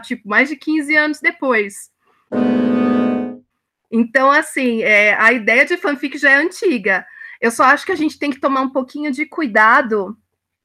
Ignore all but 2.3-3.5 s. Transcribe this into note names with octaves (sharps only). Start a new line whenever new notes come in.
G#2 B2 D3 G#3 A3 B3